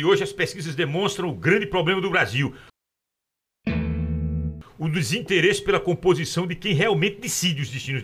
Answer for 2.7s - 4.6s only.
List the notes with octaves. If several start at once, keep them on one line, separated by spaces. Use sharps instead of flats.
D#2 E3 A3